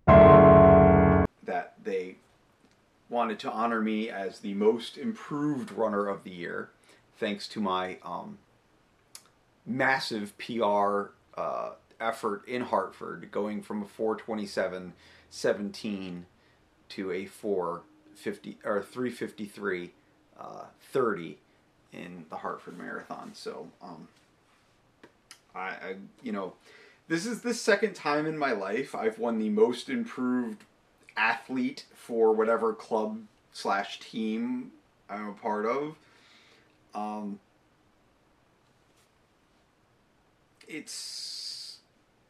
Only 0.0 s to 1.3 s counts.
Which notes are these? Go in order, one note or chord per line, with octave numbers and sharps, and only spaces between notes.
F#1 D2 E5 C6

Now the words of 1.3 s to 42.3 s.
that they wanted to honor me as the most improved runner of the year, thanks to my um, massive PR uh, effort in Hartford, going from a 427 17 to a 450 or 353 uh, 30 in the Hartford Marathon. So, um, I, I, you know, this is the second time in my life I've won the most improved athlete for whatever club slash team I'm a part of. Um, it's